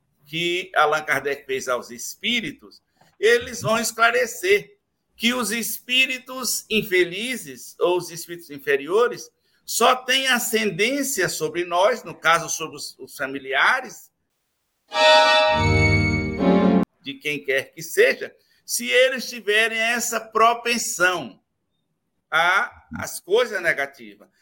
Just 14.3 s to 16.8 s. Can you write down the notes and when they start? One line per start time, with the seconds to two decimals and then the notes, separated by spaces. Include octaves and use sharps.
14.94 D#5 G#5 A#5 D6 E6 F#6
15.52 G1 D#2 A#3 C#7
16.38 F#3 G3 A3 C4 C#4 F4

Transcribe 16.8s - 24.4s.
de quem quer que seja, se eles tiverem essa propensão a as coisas negativas.